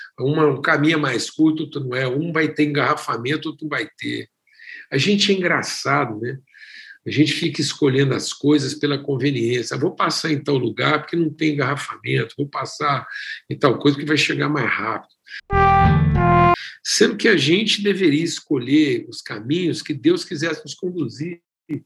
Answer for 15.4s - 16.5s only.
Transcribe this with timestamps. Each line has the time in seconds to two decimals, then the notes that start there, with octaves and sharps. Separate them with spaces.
15.53 E1 G4
15.84 E2 D3 A3
16.15 E1 F4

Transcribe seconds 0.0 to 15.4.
Uma, um caminho é mais curto, outro não é. Um vai ter engarrafamento, outro vai ter. A gente é engraçado, né? A gente fica escolhendo as coisas pela conveniência. Vou passar em tal lugar porque não tem engarrafamento, vou passar em tal coisa que vai chegar mais rápido.